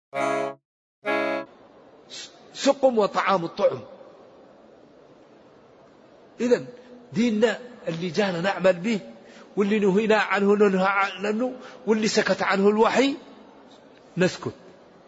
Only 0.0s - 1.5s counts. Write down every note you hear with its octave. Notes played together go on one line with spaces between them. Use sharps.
C#3 G#3 C#4 E4
C#3 G#3 C#4 E4